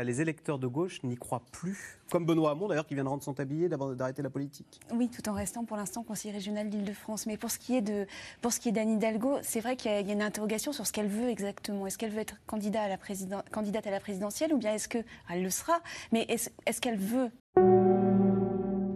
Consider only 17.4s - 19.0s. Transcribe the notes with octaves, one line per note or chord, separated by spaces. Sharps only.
A#1 G3 F#4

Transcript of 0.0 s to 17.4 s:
Les électeurs de gauche n'y croient plus. Comme Benoît Hamon, d'ailleurs, qui vient de rendre son tablier d'arrêter la politique. Oui, tout en restant pour l'instant conseiller régional d'Île-de-France. Mais pour ce qui est de, pour ce qui est d'Anne Hidalgo, c'est vrai qu'il y, a une interrogation sur ce qu'elle veut exactement. Est-ce qu'elle veut être candidat à la candidate à la présidentielle ou bien est-ce que elle le sera Mais est-ce qu'elle veut